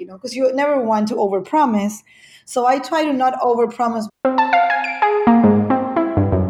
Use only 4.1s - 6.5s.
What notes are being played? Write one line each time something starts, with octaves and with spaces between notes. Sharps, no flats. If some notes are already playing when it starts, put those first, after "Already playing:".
C4
A5
F5
G#5
D7
G#4
A#3
G#2
C4
E4
G2
F#2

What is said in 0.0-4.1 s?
You know, because you never want to overpromise. So I try to not overpromise